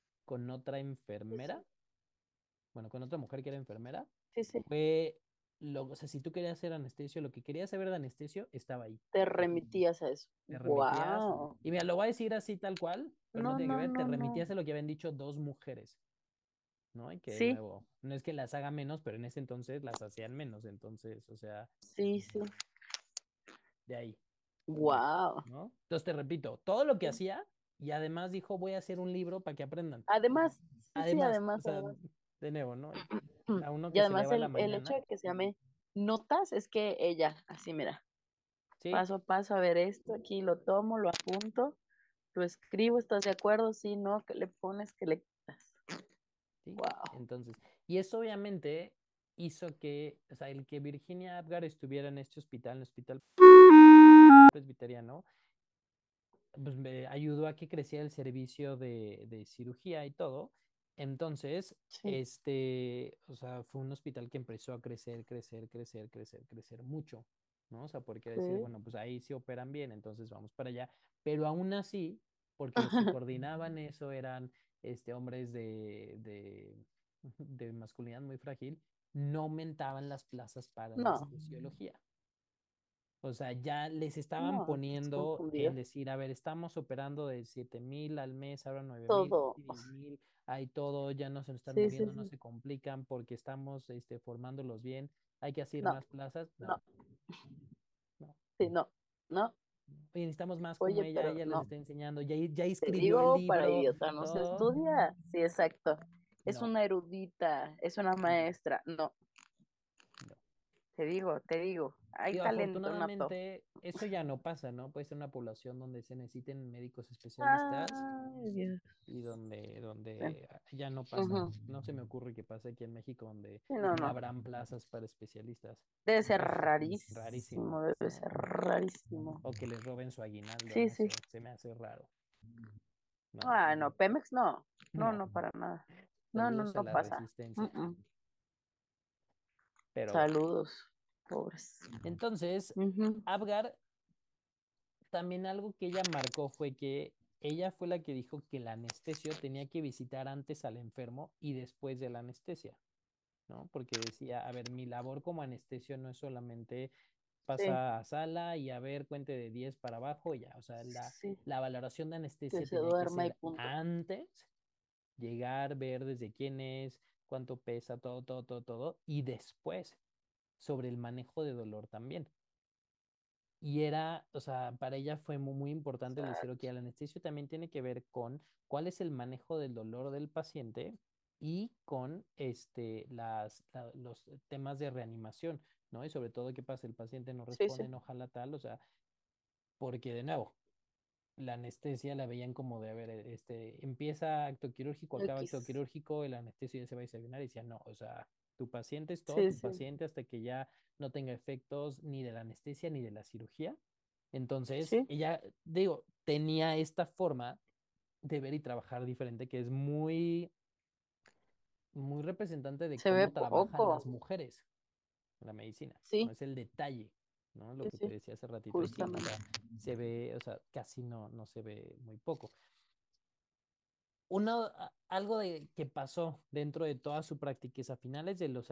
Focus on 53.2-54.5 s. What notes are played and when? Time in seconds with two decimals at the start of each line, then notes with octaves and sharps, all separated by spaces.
53.41 F#4
53.71 D#4
54.29 C#4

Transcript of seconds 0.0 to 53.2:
con otra sí, enfermera, bueno, con otra mujer que era enfermera, sí, sí. fue, lo, o sea, si tú querías hacer anestesio, lo que querías saber de anestesio estaba ahí. Te remitías a eso. te remitías, Wow. y mira, lo voy a decir así tal cual, pero no No, tiene que no, ver, te remitías a lo que habían dicho dos mujeres, ¿no? Y que Sí, nuevo, no es que las haga menos, pero en ese entonces las hacían menos, entonces, o sea, sí, sí. de ahí, Wow. Entonces te repito, todo lo que hacía, y además dijo, voy a hacer un libro para que aprendan. Además, sí, sí, Además, o además, sea, además. de nuevo, ¿no? A uno Y que además el, el hecho de que se llame notas es que ella, así mira, ¿sí? paso a paso, a ver esto, aquí lo tomo, lo apunto, lo escribo, ¿estás de acuerdo? Sí, no, que le pones, que le quitas. ¿sí? Wow. Entonces, y eso obviamente hizo que, o sea, el que Virginia Apgar estuviera en este hospital, en el hospital